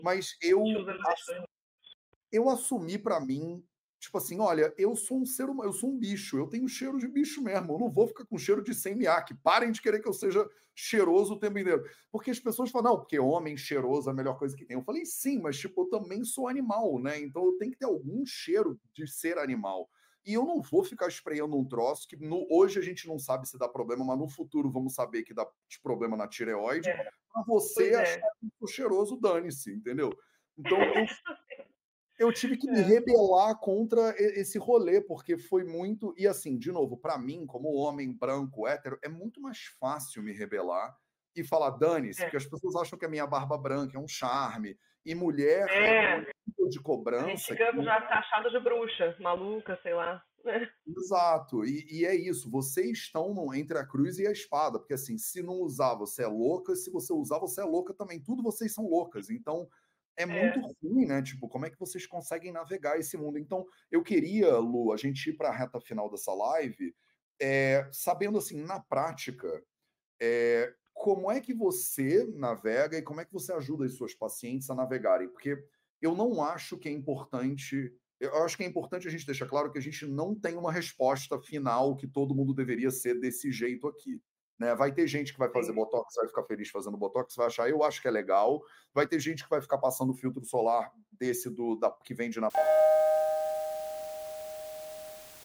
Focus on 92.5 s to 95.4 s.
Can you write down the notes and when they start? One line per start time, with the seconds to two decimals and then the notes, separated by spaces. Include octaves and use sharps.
92.55 D#5 G5